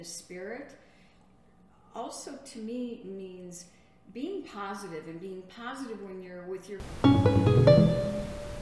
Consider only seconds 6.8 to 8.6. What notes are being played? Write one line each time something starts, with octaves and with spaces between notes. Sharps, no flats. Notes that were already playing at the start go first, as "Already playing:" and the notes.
G#2 B2 C#4
F#2 A2
G#2 B4
F#2 A2
G#2 B2 G#4
B2 D3
C#3 E3 D5
E3 G#3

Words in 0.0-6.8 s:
the spirit also to me means being positive and being positive when you're with your